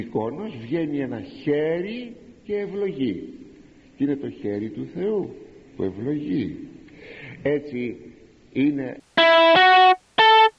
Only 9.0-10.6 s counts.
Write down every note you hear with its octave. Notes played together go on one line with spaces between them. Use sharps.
E4
F#4
A4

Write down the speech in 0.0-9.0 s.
εικόνας βγαίνει ένα χέρι και ευλογεί. Και είναι το χέρι του Θεού; Που ευλογεί. Έτσι είναι